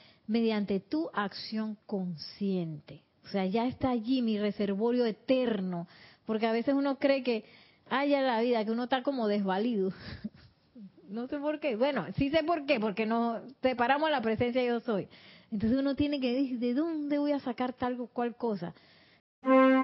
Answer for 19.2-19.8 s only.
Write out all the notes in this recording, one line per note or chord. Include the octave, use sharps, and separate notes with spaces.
C4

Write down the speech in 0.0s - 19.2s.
mediante tu acción consciente. O sea, ya está allí mi reservorio eterno. Porque a veces uno cree que haya la vida, que uno está como desvalido. no sé por qué. Bueno, sí sé por qué, porque nos separamos la presencia yo soy. Entonces uno tiene que decir, ¿de dónde voy a sacar tal o cual cosa?